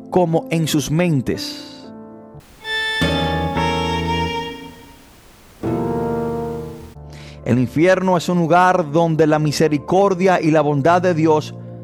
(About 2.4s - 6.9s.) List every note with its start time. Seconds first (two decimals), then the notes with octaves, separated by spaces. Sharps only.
2.63 A4 A6
3.01 E2 D#3 G3 C#4
3.56 E2 A4 A#4 C#5
4.07 A#4
5.63 D#2 G#2 B2 F3 A#3 E4 G4 A4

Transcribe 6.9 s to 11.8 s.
El infierno es un lugar donde la misericordia y la bondad de Dios